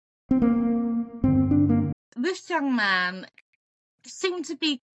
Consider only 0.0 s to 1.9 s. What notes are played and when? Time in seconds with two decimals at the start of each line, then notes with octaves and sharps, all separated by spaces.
0.31 C4
0.42 A#3
1.23 G2 D3 C4
1.51 D4
1.69 A#3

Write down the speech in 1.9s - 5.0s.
this young man seemed to be